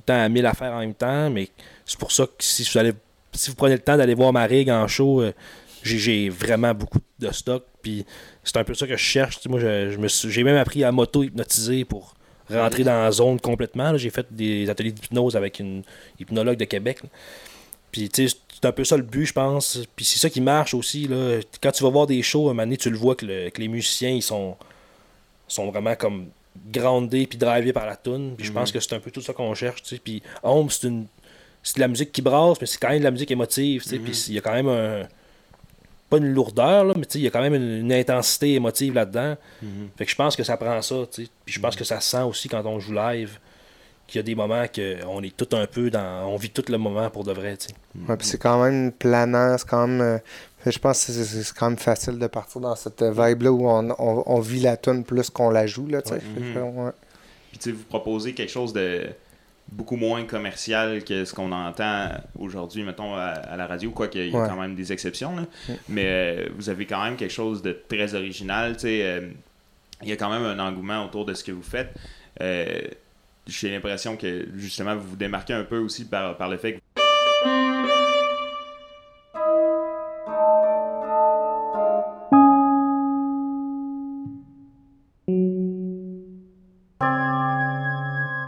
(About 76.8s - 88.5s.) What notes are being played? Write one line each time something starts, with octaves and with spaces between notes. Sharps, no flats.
D5
C4
D5
E4 D#5 E5
A3 D#4 A4
D5
D4 A4 D#5
G#3 F4
C#4 G#5 D#6
F#3
C#3 C4 D5 G#6